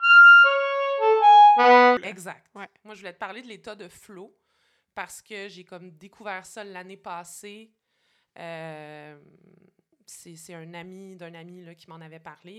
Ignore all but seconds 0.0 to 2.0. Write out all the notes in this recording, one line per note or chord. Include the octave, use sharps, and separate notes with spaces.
F6
C#5
A4
G#5
B3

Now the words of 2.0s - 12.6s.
Là. Exact. Ouais. Moi, je voulais te parler de l'état de flow parce que j'ai comme découvert ça l'année passée. Euh, c'est un ami d'un ami là, qui m'en avait parlé.